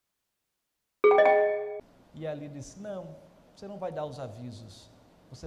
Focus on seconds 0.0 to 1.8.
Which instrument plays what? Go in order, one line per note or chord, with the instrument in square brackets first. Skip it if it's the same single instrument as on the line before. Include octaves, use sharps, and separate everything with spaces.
[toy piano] G#4
G5
D#5
G5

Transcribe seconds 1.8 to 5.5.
E ali disse: Não, você não vai dar os avisos, você